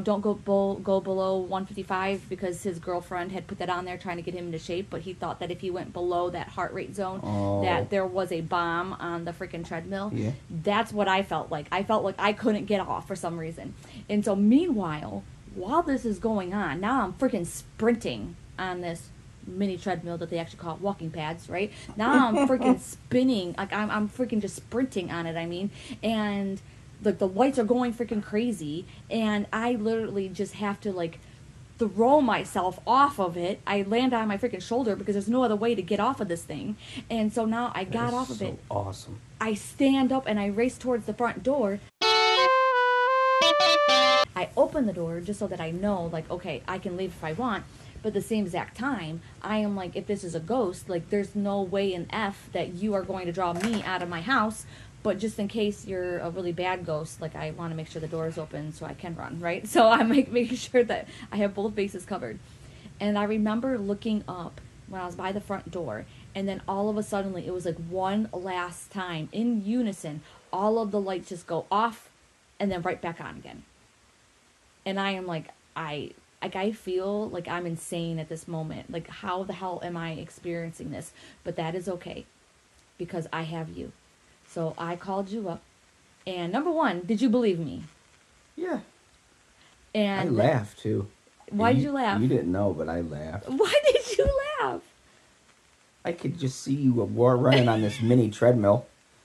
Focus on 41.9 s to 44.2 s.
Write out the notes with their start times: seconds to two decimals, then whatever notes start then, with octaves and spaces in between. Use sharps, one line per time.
42.02 F#4 A4
42.37 C5
42.73 B4
43.08 C5
43.42 E4 D5
43.60 F#4
43.66 E4
43.89 C4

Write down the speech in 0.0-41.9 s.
don't go go below 155 because his girlfriend had put that on there trying to get him into shape, but he thought that if he went below that heart rate zone, Oh. that there was a bomb on the freaking treadmill. Yeah. That's what I felt like. I felt like I couldn't get off for some reason. And so meanwhile, while this is going on, now I'm freaking sprinting on this mini treadmill that they actually call walking pads, right? Now I'm freaking spinning, like I'm I'm freaking just sprinting on it, I mean. And like the lights are going freaking crazy and I literally just have to like throw myself off of it. I land on my freaking shoulder because there's no other way to get off of this thing. And so now I got off of so it. Awesome. I stand up and I race towards the front door.